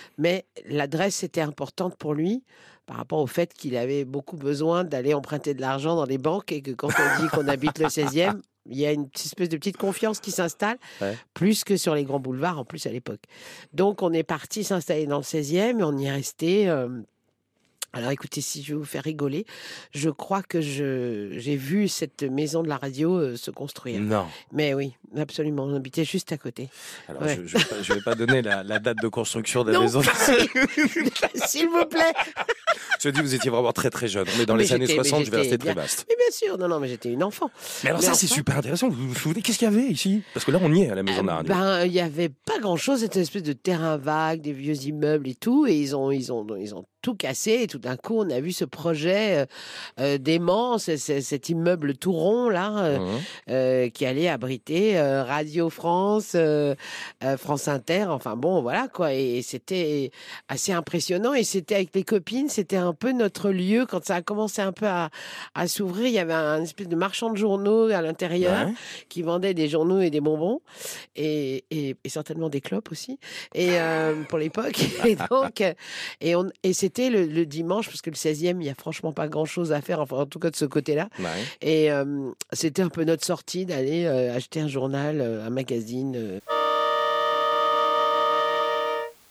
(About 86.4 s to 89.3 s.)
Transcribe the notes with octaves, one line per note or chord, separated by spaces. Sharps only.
A#4 D5 D#5